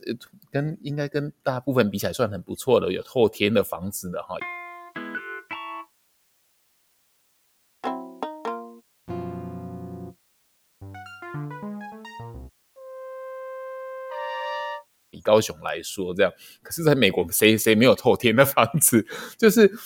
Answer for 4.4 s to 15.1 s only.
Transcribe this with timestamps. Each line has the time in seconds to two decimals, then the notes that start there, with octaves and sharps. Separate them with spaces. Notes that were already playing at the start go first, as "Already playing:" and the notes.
4.41 F4
4.96 G#3 B3 E4
5.15 F4 G4 A4 F#6
5.51 E4 E5 A5 A#5 C#6
7.84 F#3 C4 E4
8.23 D#4
8.45 A#3 F4
9.08 F#2 B2 F3 F4
10.81 G2
10.94 F#5
11.06 F6
11.22 F4
11.34 D3
11.51 B4
11.62 G#3
11.81 G#5
11.92 A3
12.05 A#5
12.19 A#2
12.34 C2
12.77 C5
14.11 D5 A#5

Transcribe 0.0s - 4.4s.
跟应该跟大部分比起来算很不错的，有透天的房子的哈。